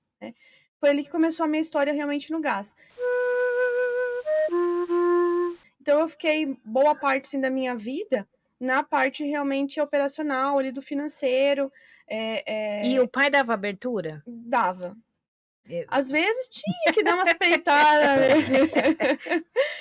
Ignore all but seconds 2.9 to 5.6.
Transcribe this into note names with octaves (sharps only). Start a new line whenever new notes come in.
B4
D#5
F4
F4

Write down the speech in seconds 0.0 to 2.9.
Né? Foi ali que começou a minha história realmente no gás.